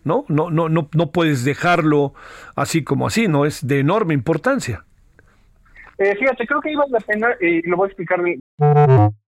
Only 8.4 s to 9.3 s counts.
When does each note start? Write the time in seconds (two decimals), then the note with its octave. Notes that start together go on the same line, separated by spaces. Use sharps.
8.61 D3
8.74 D3
8.86 C3
8.97 G#2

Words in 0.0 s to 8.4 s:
¿no? No, no, no, no puedes dejarlo así como así, ¿no? Es de enorme importancia. Eh, fíjate, creo que iba la pena, y lo voy a explicar